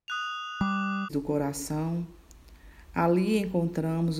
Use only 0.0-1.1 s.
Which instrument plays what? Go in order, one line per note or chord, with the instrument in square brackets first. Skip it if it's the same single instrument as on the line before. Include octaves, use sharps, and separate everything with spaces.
[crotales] D#6 F#6 F7
[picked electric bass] G3 [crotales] D6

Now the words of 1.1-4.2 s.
do coração, ali encontramos